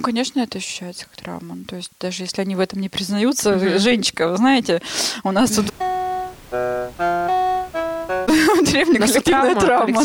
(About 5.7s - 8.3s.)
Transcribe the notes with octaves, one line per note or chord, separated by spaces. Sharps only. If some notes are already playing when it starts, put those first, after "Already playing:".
F#4
B2
F3
F#4
E4
F#3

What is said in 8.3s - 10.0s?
в деревне коллективная травма.